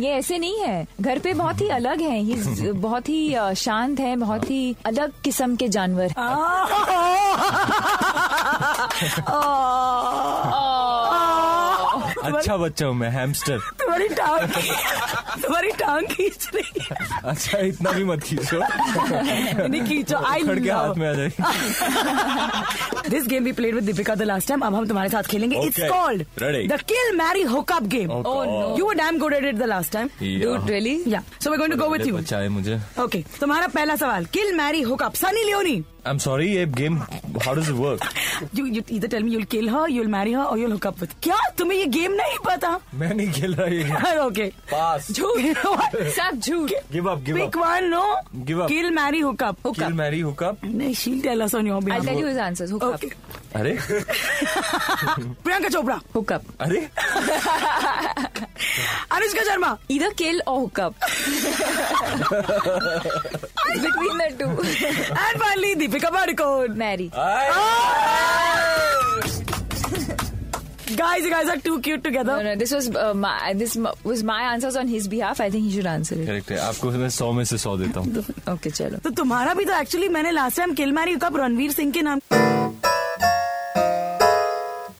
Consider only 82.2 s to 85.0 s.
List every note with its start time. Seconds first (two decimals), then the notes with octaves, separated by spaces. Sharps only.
82.31 A1 D3 D4 A#4 B4 D5
82.83 B4 C#5 D5 E5 A5
83.20 C#5 F5 A5 A#5
83.75 F3 D#4
84.20 G#4 A4 B4 C#5 D#5 F5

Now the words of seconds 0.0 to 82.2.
ये ऐसे नहीं है। घर पे बहुत ही अलग है ही बहुत ही शांत है बहुत ही अलग किस्म के जानवर। अच्छा बच्चा हूँ मैं हैमस्टर तुम्हारी टांग तुम्हारी टांग खींच रही है। अच्छा इतना भी मत खींचो। नहीं खींचो। आई के हाथ में आ जाएगी। This game we played with Deepika the last time अब हम तुम्हारे साथ खेलेंगे। It's called the kill marry hookup game Oh, God. You were damn good at it the last time Yeah. Really yeah so we going to go with you बच्चा है मुझे। Okay तुम्हारा पहला सवाल kill marry hookup Sunny Leone I am sorry ये game how does it work you you either tell me you'll kill her you'll marry her or you'll hook up with क्या? तुम्हें ये गेम नहीं पता? मैं नहीं खेल रहा ओके पास झूठ सब झूठ। Give up give pick one no Give up. Kill marry hookup kill marry hookup नहीं she'll tell us on your I tell you his answers अरे। प्रियंका चोपड़ा। हुक अप अरे। अनुष्का शर्मा। इधर kill और hook up. Between the two. And finally Deepika Padukone Marry. Guys you guys are too cute together No, no, this was uh, my this was my answers on his behalf. I think he should answer it. Correct है आपको मैं सौ में से सौ देता हूँ Okay, चलो. तो तुम्हारा भी तो एक्चुअली मैंने last time kill marry hookup Ranveer Singh के नाम